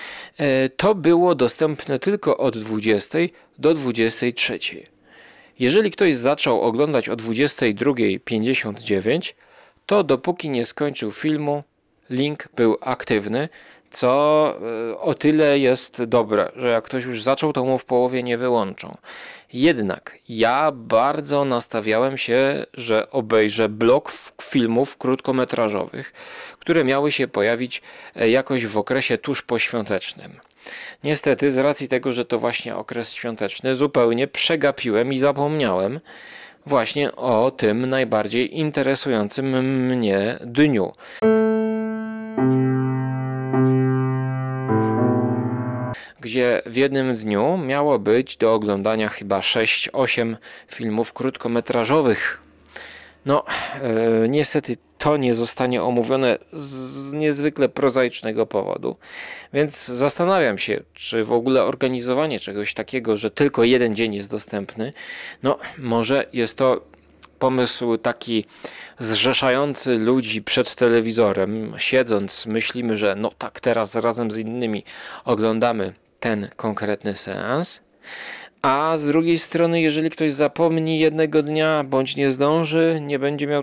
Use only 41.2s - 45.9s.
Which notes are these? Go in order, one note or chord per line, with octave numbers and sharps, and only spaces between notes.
A3
C3
C3
A2
B2